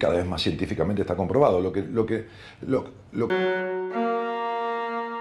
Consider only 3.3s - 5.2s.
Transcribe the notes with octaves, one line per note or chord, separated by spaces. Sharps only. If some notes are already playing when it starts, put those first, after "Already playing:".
Already playing: F#3
A#3